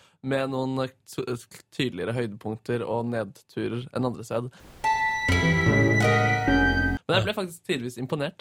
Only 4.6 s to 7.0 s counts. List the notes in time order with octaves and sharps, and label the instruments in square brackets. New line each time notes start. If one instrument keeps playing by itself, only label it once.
[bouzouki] A5 [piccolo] B6
[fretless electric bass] F2 [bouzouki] G3 E4
[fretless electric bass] E3
A2 C#3 G#3
[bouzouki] A#4 D#5 F#5
[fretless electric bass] F1 C#4 [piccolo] G6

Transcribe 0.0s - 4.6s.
med noen eh, tydeligere høydepunkter og nedturer enn andre steder.